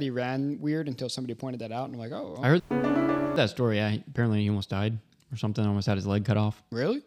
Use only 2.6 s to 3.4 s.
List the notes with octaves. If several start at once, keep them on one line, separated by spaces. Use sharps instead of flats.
C#3 B3
D4
C#4
E4
C#4 D4